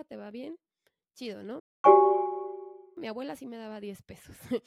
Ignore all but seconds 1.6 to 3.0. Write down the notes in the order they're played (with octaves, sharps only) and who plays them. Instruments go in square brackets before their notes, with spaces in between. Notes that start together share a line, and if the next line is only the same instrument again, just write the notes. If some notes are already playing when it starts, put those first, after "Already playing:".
[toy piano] F#4 G4 D5 G#5 C#6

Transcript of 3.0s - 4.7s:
Mi abuela sí me daba 10 pesos,